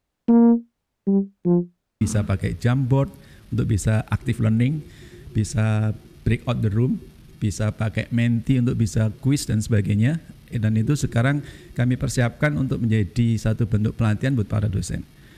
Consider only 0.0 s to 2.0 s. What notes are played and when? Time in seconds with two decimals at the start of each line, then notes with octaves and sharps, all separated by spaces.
0.28 A#3
1.06 G3
1.45 F3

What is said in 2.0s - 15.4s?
bisa pakai Jamboard untuk bisa active learning, bisa break out the room, bisa pakai Menti untuk bisa quiz dan sebagainya. Dan itu sekarang kami persiapkan untuk menjadi satu bentuk pelatihan buat para dosen.